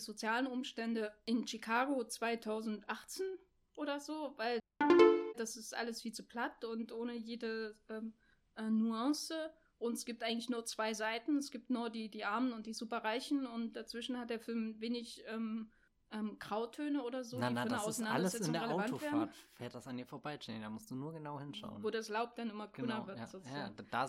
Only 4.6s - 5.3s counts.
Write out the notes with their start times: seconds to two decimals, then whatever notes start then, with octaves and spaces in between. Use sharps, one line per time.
4.81 D4
4.90 F4
4.99 A4